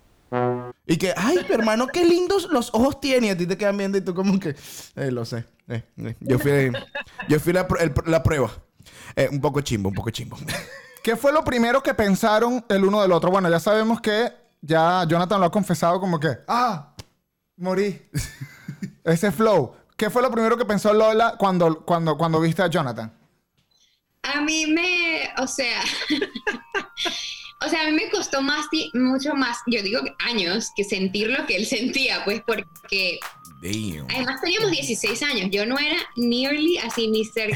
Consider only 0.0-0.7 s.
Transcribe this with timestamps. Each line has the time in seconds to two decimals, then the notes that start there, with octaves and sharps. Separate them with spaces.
0.32 B2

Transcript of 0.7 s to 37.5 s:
Y que, ay, hermano, qué lindos los ojos tiene. Y a ti te quedan viendo y tú como que, eh, lo sé. Eh, eh. Yo fui, yo fui la, pr- el- la prueba. Eh, un poco chimbo, un poco chimbo. ¿Qué fue lo primero que pensaron el uno del otro? Bueno, ya sabemos que ya Jonathan lo ha confesado como que, ah, morí. Ese flow. ¿Qué fue lo primero que pensó Lola cuando, cuando, cuando viste a Jonathan? A mí me, o sea, o sea, a mí me costó más, mucho más, yo digo años, que sentir lo que él sentía, pues porque Damn. además teníamos 16 años, yo no era nearly así ni cerca.